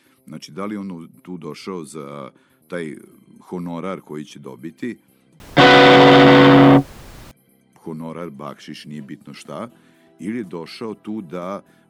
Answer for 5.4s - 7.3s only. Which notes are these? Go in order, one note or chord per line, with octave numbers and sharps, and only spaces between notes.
C#3 F#4 B4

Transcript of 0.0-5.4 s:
Znači, da li on tu došao za taj honorar koji će dobiti,